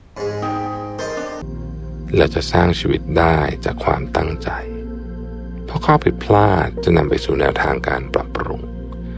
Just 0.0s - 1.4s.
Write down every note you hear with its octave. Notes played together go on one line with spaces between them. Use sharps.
G#2 G#3
D#4 G5
A4 A#4 C5 D#5
D4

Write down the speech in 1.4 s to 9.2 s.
และจะสร้างชีวิตได้จากความตั้งใจเพราะข้อผิดพลาดจะนำไปสู่แนวทางการปรับปรุง